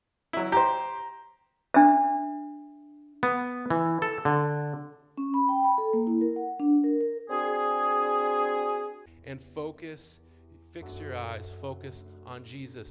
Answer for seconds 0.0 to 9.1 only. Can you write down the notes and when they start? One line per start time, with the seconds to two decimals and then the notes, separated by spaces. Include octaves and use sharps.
0.33 F#3 E4
0.52 G4 C5 A#5
1.74 D4 E5
3.23 B3
3.70 E3
4.02 A4
4.25 D3
5.18 C#4
5.34 B5
5.49 G5
5.64 B5
5.78 A4
5.93 A#3
6.07 E4
6.21 A#4
6.36 F#5
6.60 D4
6.84 A#4
7.01 A#4
7.30 C4 D4 F#4 G#4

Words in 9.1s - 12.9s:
and focus fix your eyes, focus on Jesus.